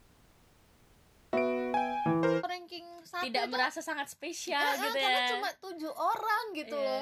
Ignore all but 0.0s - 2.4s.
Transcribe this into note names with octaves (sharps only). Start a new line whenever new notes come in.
B3 F#4 E5 D7
G5 G#5
E3
A#4 C5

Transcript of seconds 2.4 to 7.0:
ranking 1 tidak merasa sangat spesial Ah, gitu karena ya. cuma tujuh orang gitu Iya